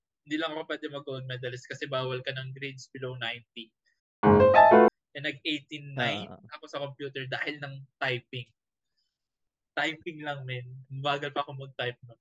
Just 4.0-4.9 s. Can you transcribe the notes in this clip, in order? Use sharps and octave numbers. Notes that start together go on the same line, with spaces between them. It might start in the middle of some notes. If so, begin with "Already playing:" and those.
F#1 G#2
C5
D#5 E5 G#5 A5 A6
A3 F4 F#4 B4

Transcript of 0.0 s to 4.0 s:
hindi lang ako pwede mag-gold medalist kasi bawal ka ng grades below 90.